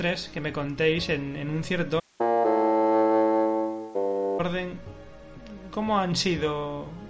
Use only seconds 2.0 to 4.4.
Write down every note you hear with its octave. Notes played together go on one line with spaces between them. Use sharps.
A#2
A2
G2